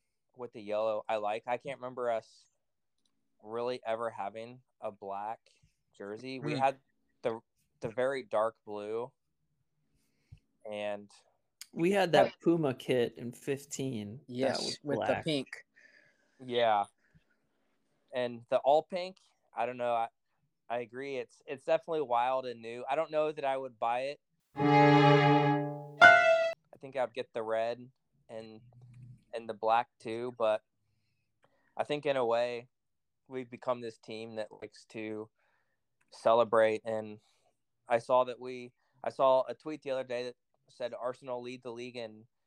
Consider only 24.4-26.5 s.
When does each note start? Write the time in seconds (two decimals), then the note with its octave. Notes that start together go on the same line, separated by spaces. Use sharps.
24.60 D3 G#4
26.02 E5 F5 F#6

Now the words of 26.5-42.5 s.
I think I'd get the red and and the black too, but I think in a way we've become this team that likes to celebrate and I saw that we I saw a tweet the other day that said Arsenal lead the league in